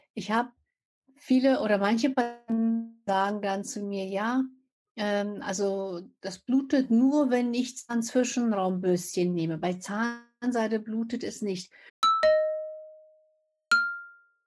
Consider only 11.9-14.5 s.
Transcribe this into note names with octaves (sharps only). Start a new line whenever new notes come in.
E6
D#5
F6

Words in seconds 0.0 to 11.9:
ich habe viele oder manche sagen dann zu mir, ja, ähm, also das blutet nur, wenn ich ein Zwischenraumbürstchen nehme. Bei Zahnseide blutet es nicht.